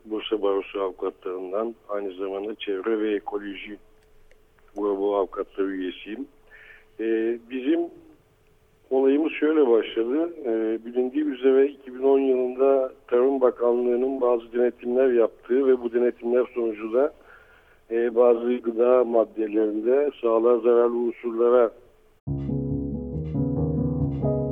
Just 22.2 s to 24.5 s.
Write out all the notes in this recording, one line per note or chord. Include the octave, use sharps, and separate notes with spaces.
C#2
C#3 B3 G#4
C#2
C#3 B3 G#4
D#2
C#3 B3
D#2
C#3 B3
C#2
C#3 B3 G#4 D#5